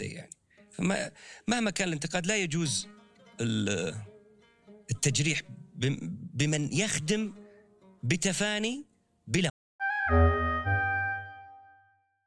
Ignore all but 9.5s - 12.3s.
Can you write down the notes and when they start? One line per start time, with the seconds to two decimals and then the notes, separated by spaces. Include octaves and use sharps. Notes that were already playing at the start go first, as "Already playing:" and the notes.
9.80 G5
9.90 G#5
10.00 G5
10.09 E2 D#5
10.66 G2 G5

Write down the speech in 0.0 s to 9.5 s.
يعني. فما مهما كان الانتقاد لا يجوز التجريح بمن يخدم بتفاني بلا